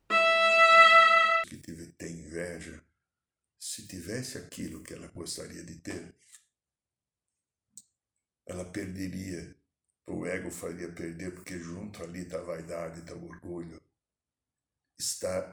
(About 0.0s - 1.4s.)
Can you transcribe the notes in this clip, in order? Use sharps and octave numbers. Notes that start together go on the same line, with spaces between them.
E5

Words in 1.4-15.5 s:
que tem inveja, se tivesse aquilo que ela gostaria de ter, ela perderia, o ego faria perder, porque junto ali está a vaidade, está o orgulho está